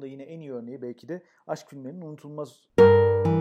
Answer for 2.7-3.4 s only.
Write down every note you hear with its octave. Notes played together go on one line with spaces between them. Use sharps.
G2 A#4
E3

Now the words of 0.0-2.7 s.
da yine en iyi örneği belki de aşk filmlerinin unutulmaz